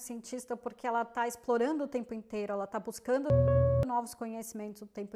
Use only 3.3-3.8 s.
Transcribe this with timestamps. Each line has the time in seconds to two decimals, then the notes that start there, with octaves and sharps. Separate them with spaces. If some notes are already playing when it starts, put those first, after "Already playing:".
Already playing: E2 B2 C#5
3.48 C#5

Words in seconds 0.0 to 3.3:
cientista porque ela está explorando o tempo inteiro, ela está buscando